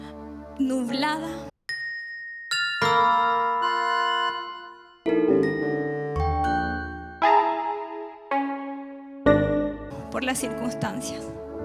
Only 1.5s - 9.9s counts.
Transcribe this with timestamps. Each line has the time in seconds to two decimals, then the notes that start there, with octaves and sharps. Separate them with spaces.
1.69 A#6
2.51 F6 A6 F7
2.82 A#3 B5 E6
3.62 F4 F#6
5.06 A#1 D#4 E4 A4 A#4
5.28 G#1 C#4 G4
5.43 A#6
5.62 D3
6.16 D#2 G5 C#6
6.44 A#1 F#6 G6
7.22 E4 G#4 A5 A#5
8.31 C#4
9.26 G#1 D4 A#6